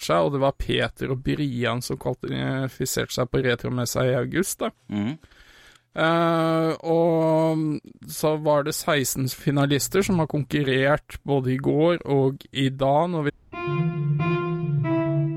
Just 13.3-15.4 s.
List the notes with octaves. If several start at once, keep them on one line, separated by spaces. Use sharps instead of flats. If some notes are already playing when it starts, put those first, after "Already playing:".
F4
D3
E3
E3
D3
E3 F4
E3
D3
B2
C3 E4
D3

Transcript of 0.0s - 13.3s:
seg, og det var Peter og Brian som kvalifiserte seg på retromessa i august. da. Mm. Eh, og så var det 16 finalister som har konkurrert både i går og i dag, når